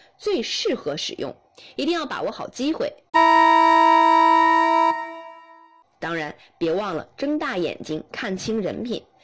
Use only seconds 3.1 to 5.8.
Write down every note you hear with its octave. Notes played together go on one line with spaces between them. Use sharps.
E4 A#5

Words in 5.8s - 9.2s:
当然，别忘了睁大眼睛看清人品，